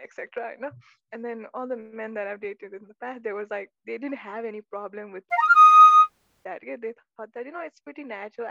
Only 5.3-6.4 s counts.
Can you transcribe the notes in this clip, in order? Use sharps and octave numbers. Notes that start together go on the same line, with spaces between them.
F5
A#5
D#6
F6
D#6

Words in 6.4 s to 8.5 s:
that okay? they thought that you know it's pretty natural